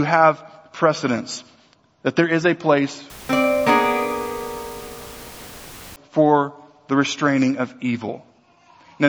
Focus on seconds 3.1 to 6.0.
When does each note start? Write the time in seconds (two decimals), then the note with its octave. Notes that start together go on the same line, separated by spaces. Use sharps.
3.29 C4 D5
3.66 A#3 B3 D4 G#4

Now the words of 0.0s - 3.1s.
have precedence. That there is a place